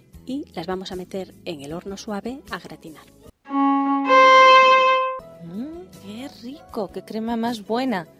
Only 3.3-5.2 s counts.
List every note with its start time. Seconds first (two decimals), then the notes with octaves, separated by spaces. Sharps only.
3.48 C#4
4.07 C5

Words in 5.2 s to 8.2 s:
Mm, ¡Qué rico! ¡Qué crema más buena!